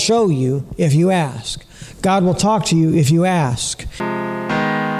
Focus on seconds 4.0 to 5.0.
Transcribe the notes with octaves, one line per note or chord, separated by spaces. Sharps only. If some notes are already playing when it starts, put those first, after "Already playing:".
Already playing: C3 F3 G#3
D#3 G#3 B3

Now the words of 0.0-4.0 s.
show you if you ask. God will talk to you if you ask.